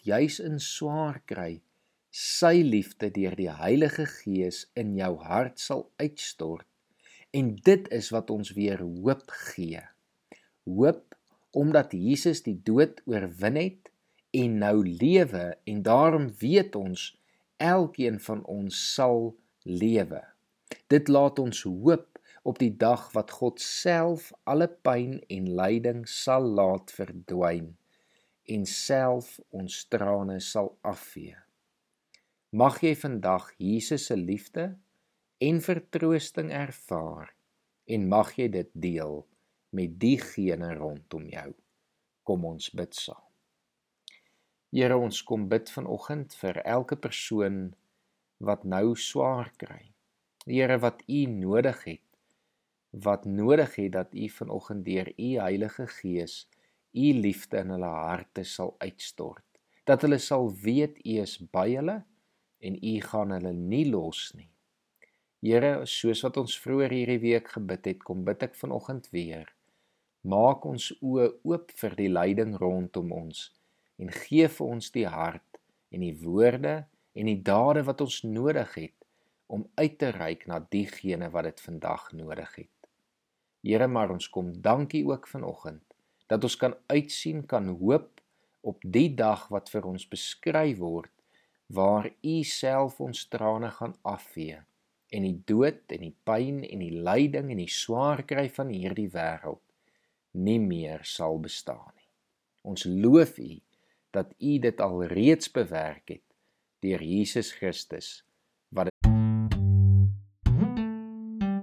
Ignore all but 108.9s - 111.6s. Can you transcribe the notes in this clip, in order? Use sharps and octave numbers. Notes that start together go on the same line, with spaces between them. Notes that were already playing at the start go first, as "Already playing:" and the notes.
A2
G2
B2
B3
A3
G3